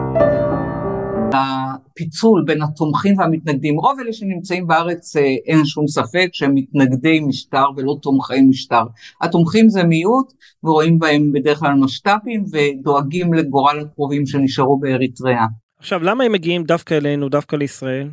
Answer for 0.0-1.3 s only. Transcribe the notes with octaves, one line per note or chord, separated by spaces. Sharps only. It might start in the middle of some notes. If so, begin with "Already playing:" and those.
Already playing: C2
E5
A1 D5
A1
G3
A2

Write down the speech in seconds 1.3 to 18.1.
הפיצול בין התומכים והמתנגדים. רוב אלה שנמצאים בארץ אה, אין שום ספק שהם מתנגדי משטר ולא תומכי משטר. התומכים זה מיעוט ורואים בהם בדרך כלל משת"פים ודואגים לגורל הקרובים שנשארו באריתריאה. עכשיו למה הם מגיעים דווקא אלינו דווקא לישראל?